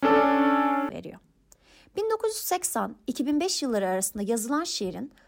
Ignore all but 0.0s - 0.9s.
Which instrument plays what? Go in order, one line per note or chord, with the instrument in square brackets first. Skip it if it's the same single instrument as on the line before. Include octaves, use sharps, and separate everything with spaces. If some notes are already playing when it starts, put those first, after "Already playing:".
[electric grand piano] C#4 D4 A4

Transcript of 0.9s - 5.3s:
veriyor. 1980-2005 yılları arasında yazılan şiirin